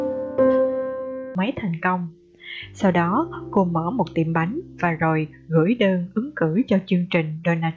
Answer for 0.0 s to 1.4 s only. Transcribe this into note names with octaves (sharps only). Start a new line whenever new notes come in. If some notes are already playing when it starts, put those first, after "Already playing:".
Already playing: C4 D4
C4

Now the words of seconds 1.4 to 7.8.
mấy thành công. Sau đó, cô mở một tiệm bánh và rồi gửi đơn ứng cử cho chương trình Donald